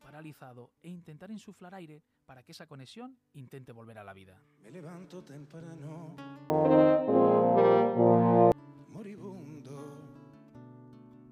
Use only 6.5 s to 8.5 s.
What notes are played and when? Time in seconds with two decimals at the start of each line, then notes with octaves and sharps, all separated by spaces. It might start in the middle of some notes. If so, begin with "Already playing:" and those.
Already playing: F2 D#3
6.64 C4 D#4
7.08 A#2 F3 G#3 C4
7.52 G3 A#3
7.95 A#2 F3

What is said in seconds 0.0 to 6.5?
paralizado e intentar insuflar aire para que esa conexión intente volver a la vida. Me levanto temprano,